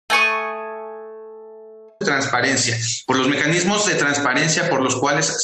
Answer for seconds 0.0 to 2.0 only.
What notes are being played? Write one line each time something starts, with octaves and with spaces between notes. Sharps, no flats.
A3 G#5 C#6 D#6